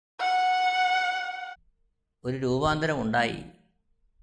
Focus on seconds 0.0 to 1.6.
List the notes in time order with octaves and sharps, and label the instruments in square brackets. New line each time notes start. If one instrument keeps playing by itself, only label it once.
[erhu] F#5